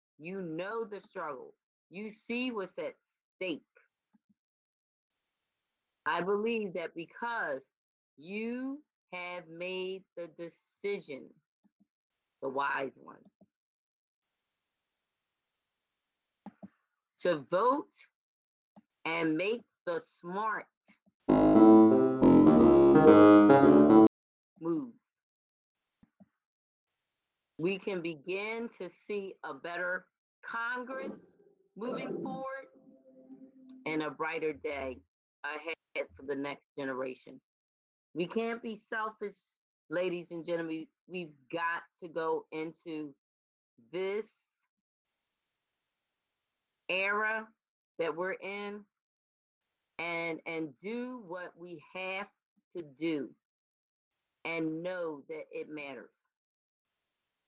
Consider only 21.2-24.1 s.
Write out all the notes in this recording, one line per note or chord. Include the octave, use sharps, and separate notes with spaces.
G#1
A2
C3
F1
D#2
C#2
D#3
G#2
C#3
D2
A2